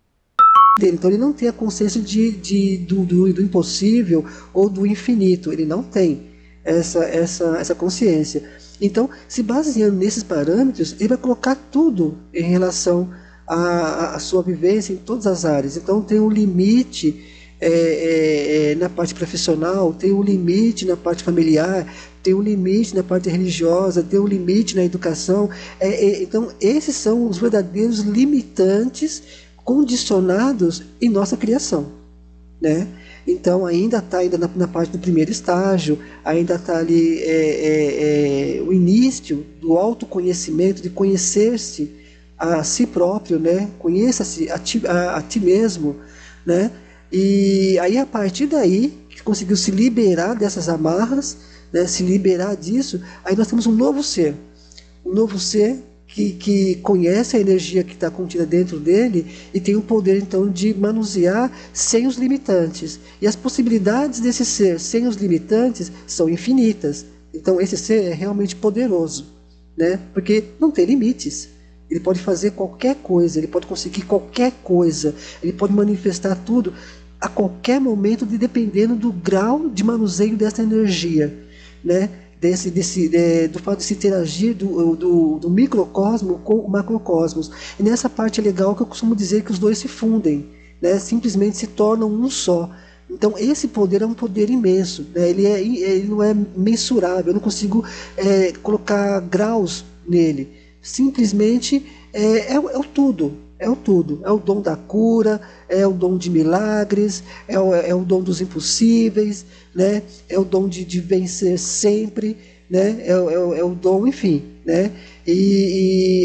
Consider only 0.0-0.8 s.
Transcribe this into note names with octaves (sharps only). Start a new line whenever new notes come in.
E6
C#6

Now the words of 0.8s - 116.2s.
dele. Então, ele não tem a consciência de, de do, do, do, impossível ou do infinito. Ele não tem essa, essa, essa consciência. Então, se baseando nesses parâmetros, ele vai colocar tudo em relação à, à sua vivência em todas as áreas. Então, tem um limite é, é, é, na parte profissional, tem um limite na parte familiar, tem um limite na parte religiosa, tem um limite na educação. É, é, então, esses são os verdadeiros limitantes condicionados em nossa criação. Né? Então, ainda está ainda na, na, parte do primeiro estágio, ainda está ali é, o início do autoconhecimento, de conhecer-se a si próprio, né? conheça-se a ti, a, a ti mesmo, né? E aí a partir daí, que conseguiu se liberar dessas amarras, né, se liberar disso, aí nós temos um novo ser. Um novo ser que, que conhece a energia que está contida dentro dele e tem o poder então de manusear sem os limitantes. E as possibilidades desse ser sem os limitantes são infinitas. Então esse ser é realmente poderoso, né? porque não tem limites. Ele pode fazer qualquer coisa, ele pode conseguir qualquer coisa, ele pode manifestar tudo a qualquer momento, de, dependendo do grau de manuseio dessa energia, né? Desse, desse, de, do fato de se interagir do, do, do, microcosmo com o macrocosmos. E nessa parte é legal que eu costumo dizer que os dois se fundem, né? simplesmente se tornam um só. Então esse poder é um poder imenso, né? ele, é, ele não é mensurável, eu não consigo é, colocar graus nele. Simplesmente é, é, é o tudo, é o tudo. É o dom da cura, é o dom de milagres, é o, é o dom dos impossíveis, né? é o dom de, de vencer sempre, né? é, é, é o dom, enfim. Né? E,